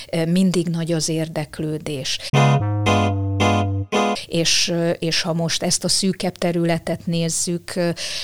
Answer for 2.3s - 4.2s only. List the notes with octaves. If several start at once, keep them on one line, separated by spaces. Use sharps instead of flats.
C#3 G#3 B3 D4 F4 G#4
G#2
G2 G#3 B3 D4 F4 G#4
G#3 B3 D4 F4 G#4
G#3 B3 D4 F4 G#4